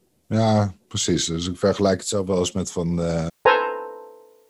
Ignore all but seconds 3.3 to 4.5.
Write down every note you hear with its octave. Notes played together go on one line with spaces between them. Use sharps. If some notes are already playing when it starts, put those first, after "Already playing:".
A4 B4 C5 G#5 A#5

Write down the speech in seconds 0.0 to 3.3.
Ja, precies. Dus ik vergelijk het zelf wel eens met van